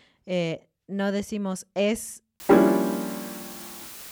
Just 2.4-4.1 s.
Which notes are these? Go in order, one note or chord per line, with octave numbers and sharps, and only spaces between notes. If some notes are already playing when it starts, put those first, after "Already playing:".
F3 G3 A#3 C#4 D4 E4